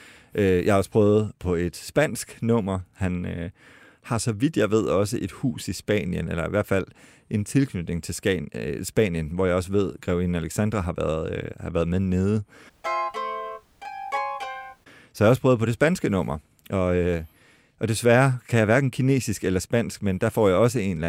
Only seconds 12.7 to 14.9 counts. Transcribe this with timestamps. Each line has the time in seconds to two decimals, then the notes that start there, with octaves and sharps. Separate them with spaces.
12.84 F4 C5 E5 G#5
13.14 A3 C5
13.82 G5 G#5
14.12 C#5 G#5 B5 C6
14.40 C5 F#5 G5